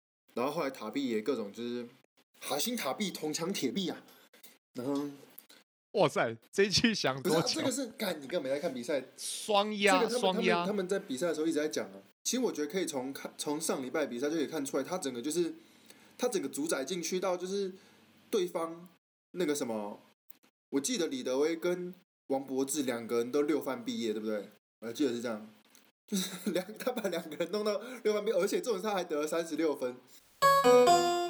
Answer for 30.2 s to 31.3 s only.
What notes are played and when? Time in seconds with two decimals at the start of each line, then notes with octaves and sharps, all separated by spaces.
30.42 C#5
30.64 B3
30.87 F4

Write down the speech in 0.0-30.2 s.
然后后来塔壁也各种就是海星塔壁铜墙铁壁啊，然后哇塞，这一季想不是、多久啊、这？个是干，你根本没在看比赛，双压，双压他，们在比赛的时候一直在讲啊。其实我觉得可以从看从上礼拜比赛就可以看出来，他整个就是他整个主宰进去到就是对方那个什么，我记得李德威跟王柏志两个人都六番毕业，对不对？我还记得是这样，就是两他把两个人弄到六番毕业，而且这种他还得了三十六分，